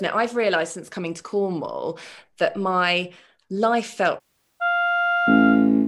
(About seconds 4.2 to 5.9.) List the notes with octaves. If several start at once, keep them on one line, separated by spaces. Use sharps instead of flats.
F5
A1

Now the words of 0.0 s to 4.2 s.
it? I've realised since coming to Cornwall that my life felt